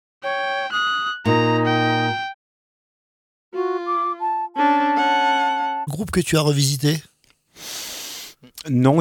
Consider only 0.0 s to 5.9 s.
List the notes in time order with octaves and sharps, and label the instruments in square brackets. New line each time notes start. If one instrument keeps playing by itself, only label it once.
[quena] C#5 [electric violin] G5
[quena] D#6 [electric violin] F#6
[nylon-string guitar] A#2 [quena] D#4 [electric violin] A#5
[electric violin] G5
[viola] F4 [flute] F#4
[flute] D6
A5
[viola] C#4 D4 [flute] A5
[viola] C#4 F#5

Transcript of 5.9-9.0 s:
groupe que tu as revisité? Non,